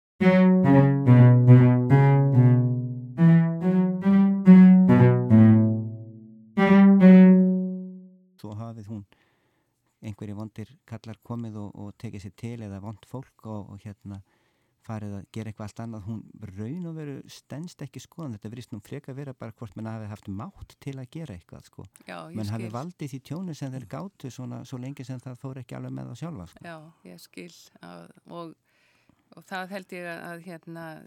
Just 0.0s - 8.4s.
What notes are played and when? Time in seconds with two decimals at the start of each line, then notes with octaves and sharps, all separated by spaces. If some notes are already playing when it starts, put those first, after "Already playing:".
0.21 F#3
0.64 C#3
1.07 B2
1.48 B2
1.90 C#3
2.33 B2
3.18 E3
3.61 F#3
4.03 G3
4.46 F#3
4.89 B2
5.30 A2
6.58 G3
7.01 F#3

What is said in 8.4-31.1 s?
svo hafið hún einhverju vondir kallar komið og, og tekið sér til eða vond fólk og, og hérna farið að gera eitthvað allt annað hún raun og veru stennst ekki skoðan þetta verist nú freka að vera bara hvort mann hafi haft mátt til að gera eitthvað sko. Mann hafi valdið því tjónu sem þeir gáttu svona svo lengi sem það fór ekki alveg með það sjálfa sko. Já, ég skil. Og, og það held ég að hérna,